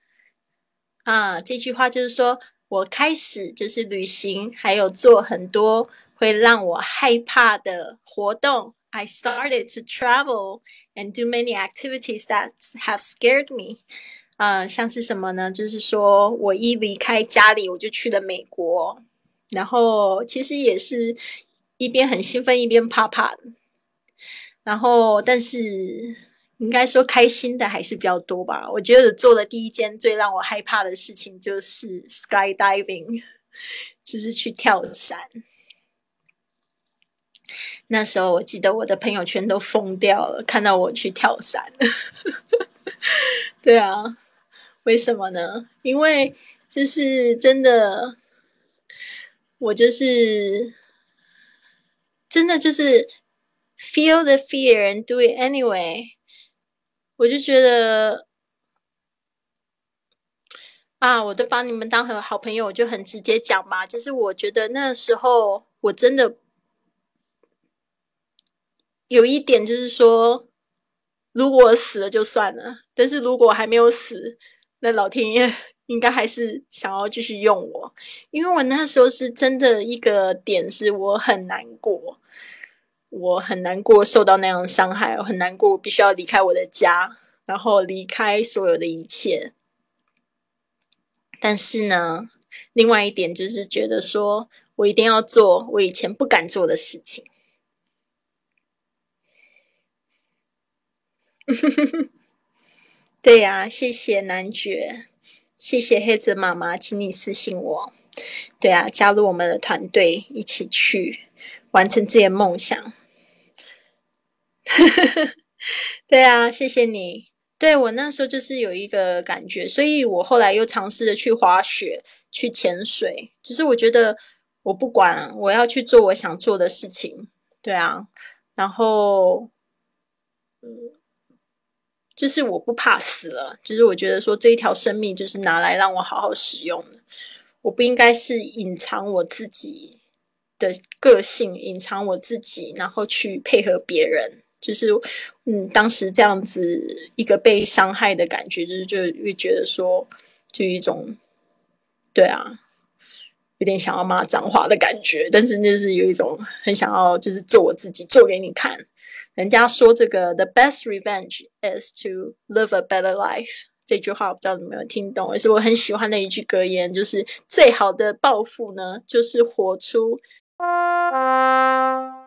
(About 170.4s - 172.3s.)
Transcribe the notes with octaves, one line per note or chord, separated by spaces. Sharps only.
F4
C4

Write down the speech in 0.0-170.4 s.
啊，这句话就是说。我开始就是旅行，还有做很多会让我害怕的活动。I started to travel and do many activities that have scared me。呃，像是什么呢？就是说我一离开家里，我就去了美国，然后其实也是一边很兴奋，一边怕怕的。然后，但是。应该说开心的还是比较多吧。我觉得做的第一件最让我害怕的事情就是 skydiving，就是去跳伞。那时候我记得我的朋友圈都疯掉了，看到我去跳伞。对啊，为什么呢？因为就是真的，我就是真的就是 feel the fear and do it anyway。我就觉得啊，我都把你们当很好朋友，我就很直接讲嘛。就是我觉得那时候我真的有一点，就是说，如果我死了就算了，但是如果还没有死，那老天爷应该还是想要继续用我，因为我那时候是真的一个点，是我很难过。我很难过，受到那样的伤害，我很难过，必须要离开我的家，然后离开所有的一切。但是呢，另外一点就是觉得说我一定要做我以前不敢做的事情。对呀，谢谢男爵，谢谢黑子妈妈，请你私信我。对啊，加入我们的团队，一起去完成自己的梦想。对啊，谢谢你。对我那时候就是有一个感觉，所以我后来又尝试着去滑雪、去潜水。只是我觉得我不管，我要去做我想做的事情。对啊，然后，嗯，就是我不怕死了。就是我觉得说这一条生命就是拿来让我好好使用的，我不应该是隐藏我自己的个性，隐藏我自己，然后去配合别人。就是，嗯，当时这样子一个被伤害的感觉，就是就会觉得说，就一种，对啊，有点想要骂脏话的感觉，但是就是有一种很想要，就是做我自己，做给你看。人家说这个 “the best revenge is to live a better life” 这句话，我不知道你有没有听懂，也是我很喜欢的一句格言，就是最好的报复呢，就是活出